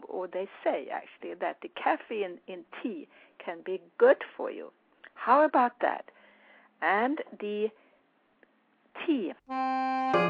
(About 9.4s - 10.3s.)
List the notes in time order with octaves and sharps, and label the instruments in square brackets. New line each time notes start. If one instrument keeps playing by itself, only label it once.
[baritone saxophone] C4
[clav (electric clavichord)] F3 D5 [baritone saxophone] G#4